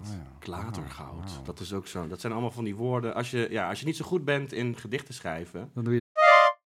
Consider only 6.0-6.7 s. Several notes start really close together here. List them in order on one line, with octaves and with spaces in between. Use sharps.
D#5 F5 D5 C6